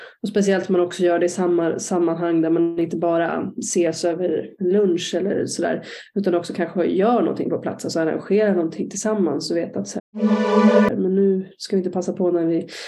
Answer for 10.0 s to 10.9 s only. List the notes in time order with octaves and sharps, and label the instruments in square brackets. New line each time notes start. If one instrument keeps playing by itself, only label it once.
[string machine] G#3 A3 B4 D5